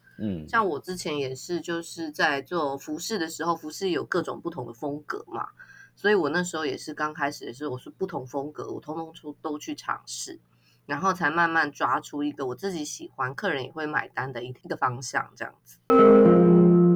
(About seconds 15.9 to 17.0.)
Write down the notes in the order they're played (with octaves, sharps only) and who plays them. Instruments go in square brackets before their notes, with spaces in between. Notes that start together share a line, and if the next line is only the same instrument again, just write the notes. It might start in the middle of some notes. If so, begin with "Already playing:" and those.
Already playing: [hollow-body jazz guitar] C4 [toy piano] A#4
[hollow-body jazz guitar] G#3
F3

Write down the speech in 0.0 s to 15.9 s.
嗯，像我之前也是，就是在做服饰的时候，服饰有各种不同的风格嘛，所以我那时候也是刚开始的时候，我是不同风格，我通通出都去尝试。然后才慢慢抓出一个我自己喜欢、客人也会买单的一一个方向，这样子。